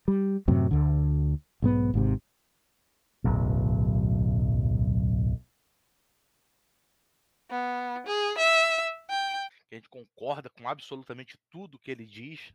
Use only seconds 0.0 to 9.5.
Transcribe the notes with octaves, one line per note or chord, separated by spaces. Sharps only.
G3
F#2 A2 C3 F#3
D2 D3
B1 G#2 B3
G#1 G#2 C3
D1 B1 F#2
B3
G#4
E5
G5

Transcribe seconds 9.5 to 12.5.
que a gente concorda com absolutamente tudo que ele diz.